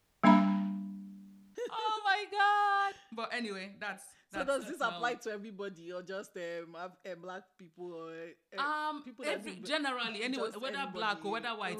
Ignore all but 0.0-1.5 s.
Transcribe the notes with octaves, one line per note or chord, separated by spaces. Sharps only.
G3 A#3 D4 E5 A#5 B5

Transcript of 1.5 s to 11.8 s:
oh my god! But anyway, that's. so does this apply to everybody or just um, have, uh, black people or uh, Um, people every, do- generally, anyway, whether black or whether white.